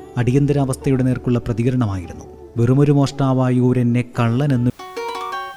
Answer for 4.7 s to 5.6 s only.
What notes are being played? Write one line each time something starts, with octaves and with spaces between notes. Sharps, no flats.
F#4
A#4 A#5
B5
F#4
D6
C#5 G5